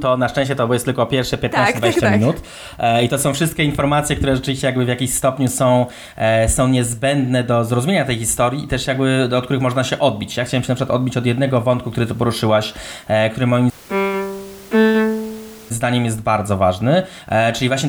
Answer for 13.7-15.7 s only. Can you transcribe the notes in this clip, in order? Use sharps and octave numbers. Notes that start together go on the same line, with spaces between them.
G3
A3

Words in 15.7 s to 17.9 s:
zdaniem jest bardzo ważny, czyli właśnie